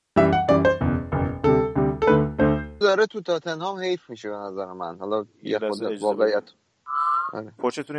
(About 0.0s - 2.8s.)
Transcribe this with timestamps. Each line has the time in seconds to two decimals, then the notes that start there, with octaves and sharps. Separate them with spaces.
0.16 F#2 E3 G3 E5
0.33 F#5
0.48 F#2 E3 G3 D5
0.65 C5
0.81 F#1 E2 B2
1.12 F#1 E2 B2
1.44 D2 C3 G3 A4
1.76 D2 C3 G3
2.02 A4
2.07 D2 D3 A3 B4
2.39 D2 D3 A3 C5